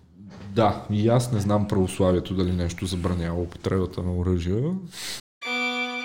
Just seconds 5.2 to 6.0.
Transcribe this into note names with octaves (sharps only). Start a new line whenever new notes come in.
B3 D6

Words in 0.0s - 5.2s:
Да, и аз не знам православието дали нещо забранява употребата на оръжия,